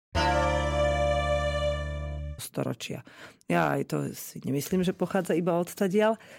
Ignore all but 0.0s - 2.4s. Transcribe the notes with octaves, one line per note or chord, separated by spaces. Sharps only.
D2 F3 A#3 E4 D5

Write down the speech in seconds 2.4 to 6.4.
storočia. Ja aj to si nemyslím, že pochádza iba od stadial,